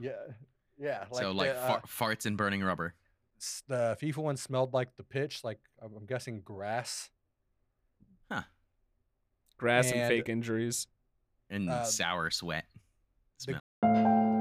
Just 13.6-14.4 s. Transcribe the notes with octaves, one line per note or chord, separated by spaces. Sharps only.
A2 F5
G5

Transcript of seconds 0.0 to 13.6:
Yeah, yeah. so the, like uh, far- farts and burning rubber. the FIFA one smelled like the pitch, like I'm I'm guessing grass. Huh. Grass and, And- fake injuries. and Uh, sour sweat. The smell.